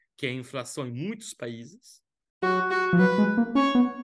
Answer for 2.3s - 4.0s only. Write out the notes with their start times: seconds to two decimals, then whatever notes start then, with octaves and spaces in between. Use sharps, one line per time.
2.42 F#3 F#4
2.70 F#4
2.93 F3
2.99 F#3 B4
3.18 G#3
3.38 A#3
3.55 C#4 C#5
3.75 B3